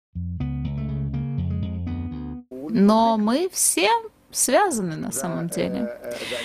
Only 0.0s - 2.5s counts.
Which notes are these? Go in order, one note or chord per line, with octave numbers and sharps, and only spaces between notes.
F2
C#2 B3
C#2
A3
C#3
C#3 A#3
F2
G#3
F2
D2 B3
D2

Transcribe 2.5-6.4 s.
Но мы все связаны на самом деле.